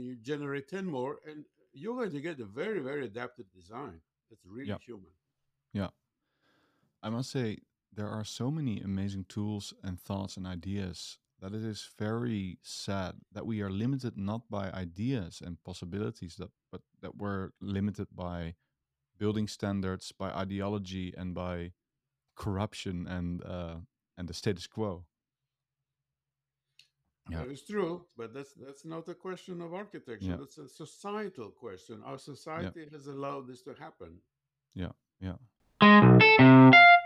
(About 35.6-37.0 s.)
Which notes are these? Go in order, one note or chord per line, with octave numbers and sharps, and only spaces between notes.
G#3
B1
A4
C3
F5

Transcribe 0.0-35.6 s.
you generate ten more, and you're going to get a very very adaptive design. It's really yeah. human. Yeah. I must say, there are so many amazing tools and thoughts and ideas that it is very sad that we are limited not by ideas and possibilities that but that we're limited by building standards by ideology and by corruption and uh, and the status quo yeah. That is true, but that's that's not a question of architecture. Yeah. That's a societal question. Our society yeah. has allowed this to happen. Yeah, yeah.